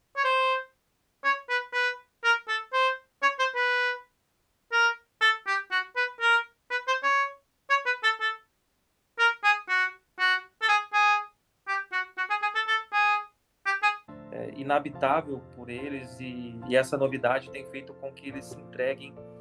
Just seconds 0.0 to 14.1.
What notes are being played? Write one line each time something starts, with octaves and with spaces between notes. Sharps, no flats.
C#5
C5
C#5
B4
B4
A#4
A4
C5
C#5
C5
B4
A#4
A4
G4
F#4
B4
A#4
B4
C5
C#5
C#5
B4
A4
A4
A#4
G#4
F#4
F#4
A4
G#4
G#4
G4
F#4
F#4
G#4
G#4
A4
A4
G#4
G4
G#4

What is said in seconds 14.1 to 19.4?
é, inabitável por eles e, e, essa novidade tem feito com que eles se entreguem